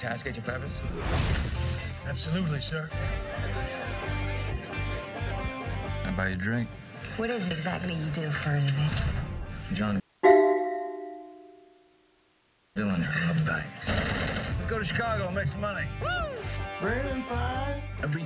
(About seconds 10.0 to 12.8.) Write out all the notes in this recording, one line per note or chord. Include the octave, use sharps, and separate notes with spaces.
D#4 F#4 G4 E5 F5